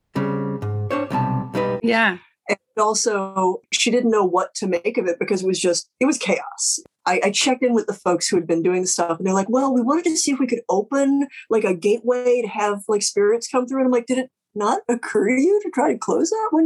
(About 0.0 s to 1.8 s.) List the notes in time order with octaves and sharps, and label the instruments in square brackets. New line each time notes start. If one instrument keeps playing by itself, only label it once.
[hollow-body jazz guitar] C#3 G3 C4
G#2
D4 C5 C#5
B1 C3 G3 A5
B1 G3 D#4 B4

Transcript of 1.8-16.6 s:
Yeah. And also, she didn't know what to make of it because it was just, it was chaos. I, I, checked in with the folks who had been doing the stuff and they're like, well, we wanted to see if we could open like a gateway to have like spirits come through. And I'm like, did it not occur to you to try to close that when